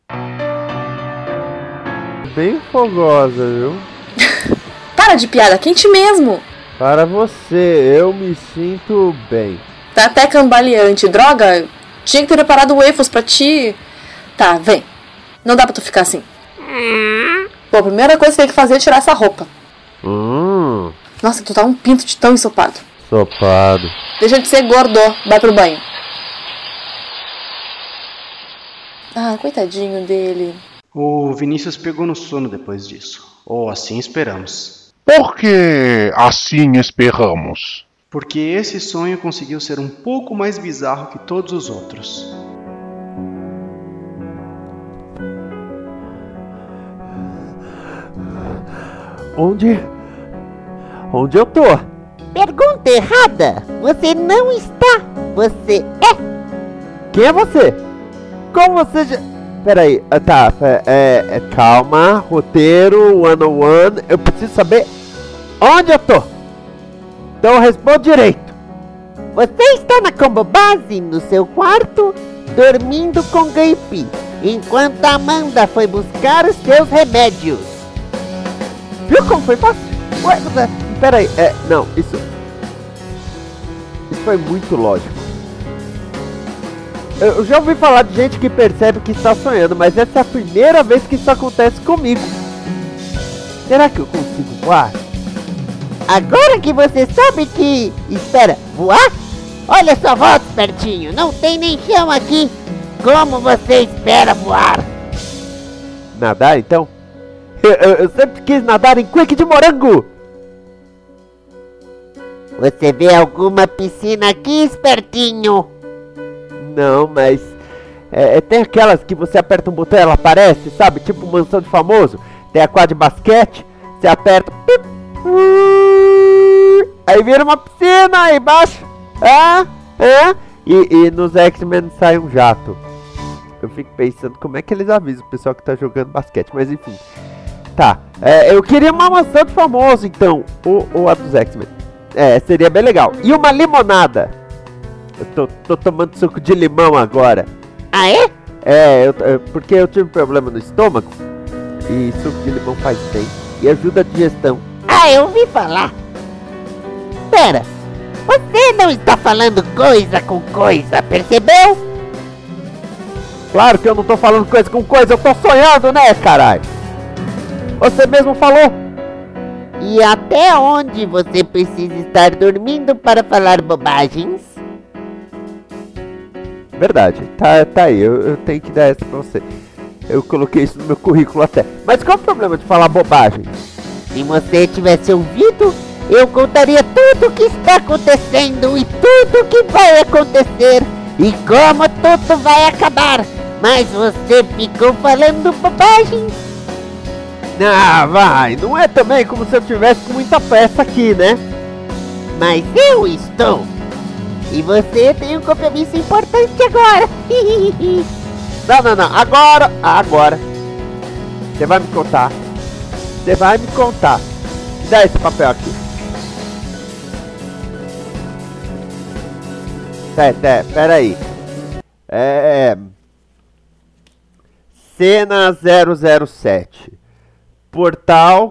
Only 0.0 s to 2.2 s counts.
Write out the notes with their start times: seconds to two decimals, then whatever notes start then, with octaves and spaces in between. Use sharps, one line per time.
0.10 B1 B2
0.39 D4 D5
0.69 C2 B2 D4 D5
0.98 D4 D5
1.27 G1 F2 C#3 F3 D4 D5
1.85 B1 A2 F3 C#4 C#5